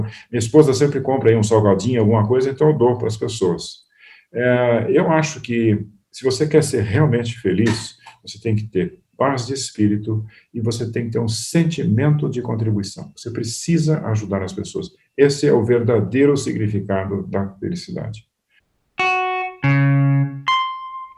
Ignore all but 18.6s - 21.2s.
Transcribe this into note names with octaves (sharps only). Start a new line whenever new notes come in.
F#4
C#3
C6